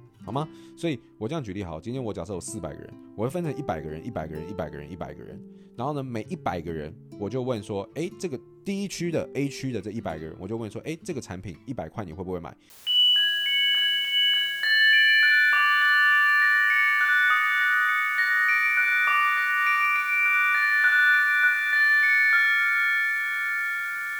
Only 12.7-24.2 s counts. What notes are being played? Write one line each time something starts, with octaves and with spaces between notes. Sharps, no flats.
F#7
G#6
C#7
G#6
F#7
G#6
A6
D7
F#6
D6
A6
D7
A#6
C#7
F#6
D#6
A#6
C#7
A#6
D7
F#6
D6
A#6
D7
D7
F#6
A6
F#6
D7
F#6
A6
C#7
F6